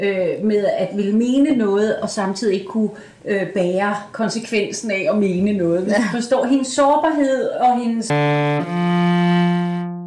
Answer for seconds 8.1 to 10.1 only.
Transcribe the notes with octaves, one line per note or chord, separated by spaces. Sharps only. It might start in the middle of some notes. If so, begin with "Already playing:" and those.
Already playing: D3
F3